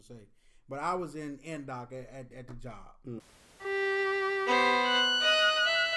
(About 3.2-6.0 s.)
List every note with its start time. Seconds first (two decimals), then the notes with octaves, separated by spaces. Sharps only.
3.63 G4
4.47 B3 C5
4.86 F#6
5.20 D#5 D#6
5.64 E5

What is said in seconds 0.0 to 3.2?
say. But I was in NDOC at, at, at the job, mm-hmm.